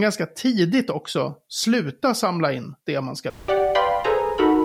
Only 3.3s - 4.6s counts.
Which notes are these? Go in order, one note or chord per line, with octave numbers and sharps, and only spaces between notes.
G4 D5 F#5
B4 D5 F5 G5 B5 C6
G#4 A4 B4 C5 G#5 A#5
D#4 F#4 A4 A#4 B5